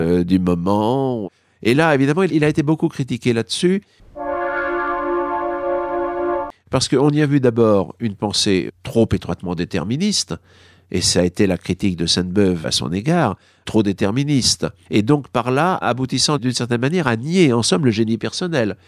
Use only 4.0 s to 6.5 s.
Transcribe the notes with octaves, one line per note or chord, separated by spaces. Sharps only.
D4 F4 C#5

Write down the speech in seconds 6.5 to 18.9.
Parce qu'on y a vu d'abord une pensée trop étroitement déterministe, et ça a été la critique de Sainte-Beuve à son égard, trop déterministe. Et donc par là, aboutissant d'une certaine manière à nier en somme le génie personnel.